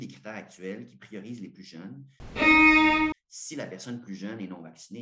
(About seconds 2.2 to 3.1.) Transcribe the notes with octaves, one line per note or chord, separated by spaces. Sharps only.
D#4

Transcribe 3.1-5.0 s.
si la personne plus jeune et non vaccinée